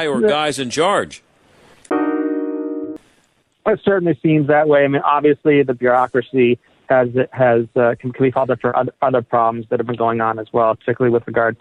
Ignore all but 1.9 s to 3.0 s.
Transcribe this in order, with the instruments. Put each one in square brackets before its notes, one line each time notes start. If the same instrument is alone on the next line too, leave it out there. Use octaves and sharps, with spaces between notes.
[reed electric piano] D4 D#4 F#4 A#4 D#5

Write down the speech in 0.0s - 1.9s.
yeah, or the, guys in charge.